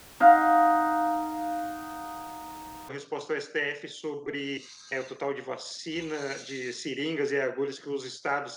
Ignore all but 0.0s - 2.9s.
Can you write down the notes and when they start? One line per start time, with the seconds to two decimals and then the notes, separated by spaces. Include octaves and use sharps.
0.20 D#4 F5 F#5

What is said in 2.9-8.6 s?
resposta ao STF sobre é, o total de vacina, de seringas e agulhas que os estados